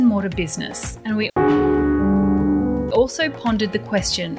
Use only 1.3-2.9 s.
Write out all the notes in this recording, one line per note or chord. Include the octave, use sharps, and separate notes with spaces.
D3 F#4 G#4
D2
D2
G3
D2
D2
B3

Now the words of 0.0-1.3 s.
and mortar business, and we